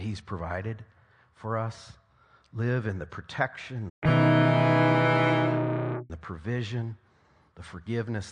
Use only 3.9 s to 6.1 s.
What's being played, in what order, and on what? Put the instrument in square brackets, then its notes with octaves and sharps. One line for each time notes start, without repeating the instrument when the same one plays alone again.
[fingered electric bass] B2 D#3 [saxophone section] E3 [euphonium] D#4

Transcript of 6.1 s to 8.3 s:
the provision, the forgiveness